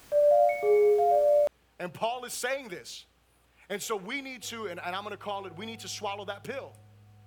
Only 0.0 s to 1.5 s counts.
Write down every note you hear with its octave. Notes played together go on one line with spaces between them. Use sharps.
D5
F5
C#7
G#4
F5
D5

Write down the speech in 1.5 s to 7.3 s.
And Paul is saying this. And so we need to, and, and I'm going to call it, we need to swallow that pill.